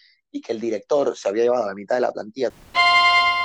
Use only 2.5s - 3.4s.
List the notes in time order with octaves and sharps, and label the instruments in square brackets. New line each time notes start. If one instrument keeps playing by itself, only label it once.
[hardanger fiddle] F5 C6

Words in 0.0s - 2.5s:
y que el director se había llevado a la mitad de la plantilla